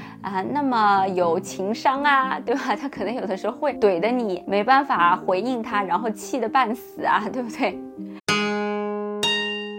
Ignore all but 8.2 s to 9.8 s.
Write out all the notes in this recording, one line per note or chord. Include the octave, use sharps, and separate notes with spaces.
G#3
A#5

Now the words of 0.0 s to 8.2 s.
啊那么有情商啊，对吧？他可能有的时候会怼的你没办法回应他，然后气得半死啊，对不对？